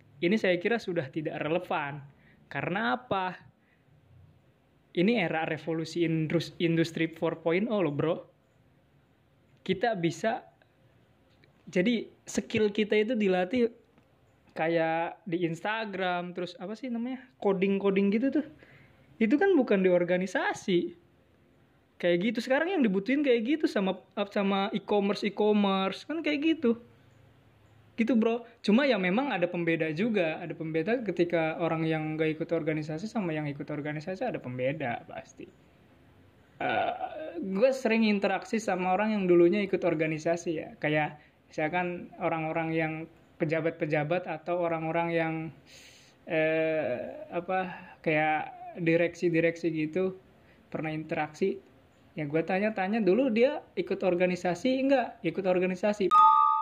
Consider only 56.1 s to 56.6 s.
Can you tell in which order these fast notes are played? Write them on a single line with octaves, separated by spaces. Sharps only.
D#6 A5 D6